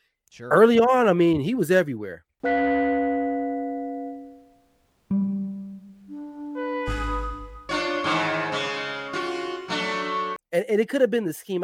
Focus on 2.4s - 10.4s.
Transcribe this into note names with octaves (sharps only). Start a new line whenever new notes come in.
C#4 B4 F5 F#6 B6
G3
D4
B4
G#1 D#6
D4 F4 C#5
G#2 D#3 E3
C#3 G#3
F4 F#4
F#3 A3 D4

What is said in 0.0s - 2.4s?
sure. Early on, I mean, he was everywhere.